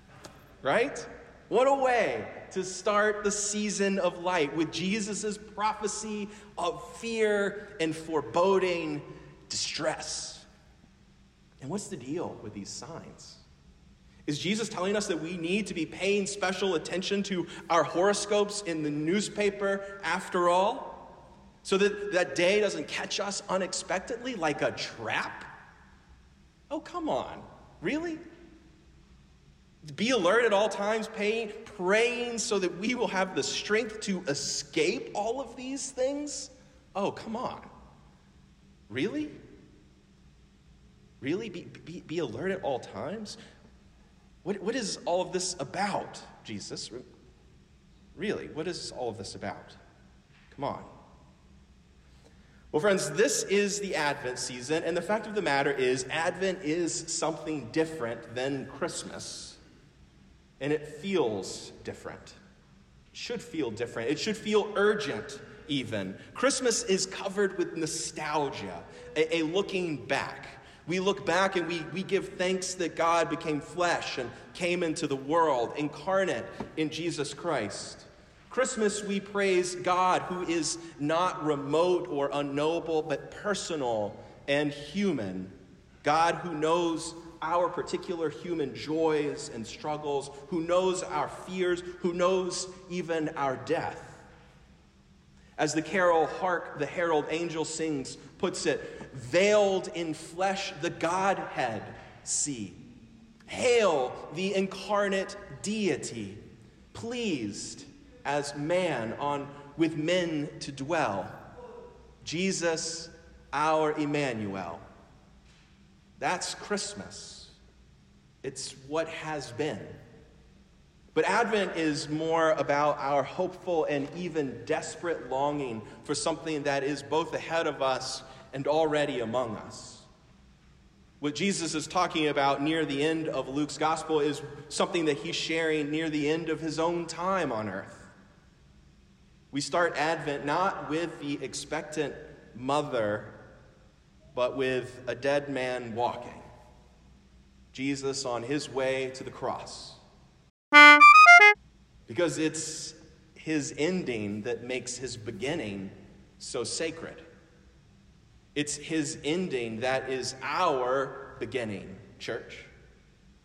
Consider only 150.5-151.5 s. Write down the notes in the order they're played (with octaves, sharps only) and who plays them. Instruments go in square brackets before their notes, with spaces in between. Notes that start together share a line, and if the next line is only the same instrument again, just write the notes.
[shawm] D4
D6
D#6
F5
G#4